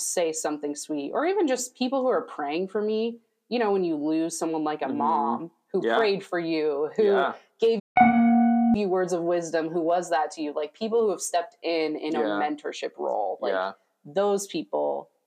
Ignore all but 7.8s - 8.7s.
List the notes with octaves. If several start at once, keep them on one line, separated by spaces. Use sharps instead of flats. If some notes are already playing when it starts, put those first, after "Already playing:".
A#3 F#5